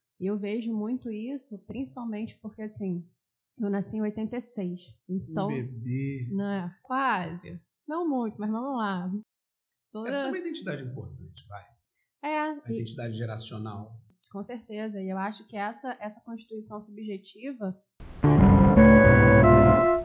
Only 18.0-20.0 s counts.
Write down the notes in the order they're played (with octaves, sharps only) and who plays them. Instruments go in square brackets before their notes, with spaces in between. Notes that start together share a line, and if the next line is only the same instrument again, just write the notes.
[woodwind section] D2 A#2 F#4 [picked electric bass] D3
[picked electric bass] G1 C2 F#2 [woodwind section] D3 F3 G3
[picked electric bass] C#2 A3 [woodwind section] A2 B4 C#5
[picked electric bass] C2 G#2 B2
[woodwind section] F4 E5